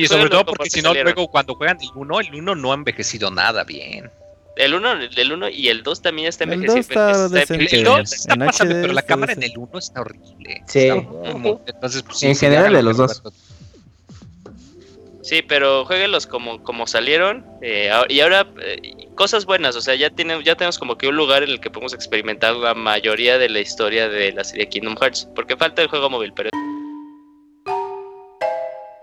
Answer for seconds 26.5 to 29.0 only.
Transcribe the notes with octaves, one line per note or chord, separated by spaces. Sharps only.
D4 B5
G4 F#5 A5 A#5
C5 D#5 E5 G#5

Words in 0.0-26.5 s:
Y sobre todo porque si no, luego cuando juegan el 1, el 1 no ha envejecido nada bien. El 1 el uno y el 2 también ya está El envejecido. El, decente. el Sí, 2 está en pasable, HD pero la cámara en el 1 está horrible. Sí. Está muy- entonces, pues, sí, En sí, general, de los dos. Sí, pero jueguenlos como, como salieron. eh, y ahora, eh, cosas buenas. O sea, ya, tiene, ya tenemos como que un lugar en el que podemos experimentar la mayoría de la historia de la serie Kingdom Hearts. Porque falta el juego móvil, pero